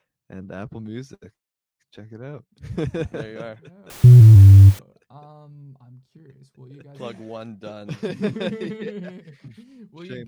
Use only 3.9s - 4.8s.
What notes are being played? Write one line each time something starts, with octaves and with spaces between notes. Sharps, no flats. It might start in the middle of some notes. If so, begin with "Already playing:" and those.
B2
A2
G2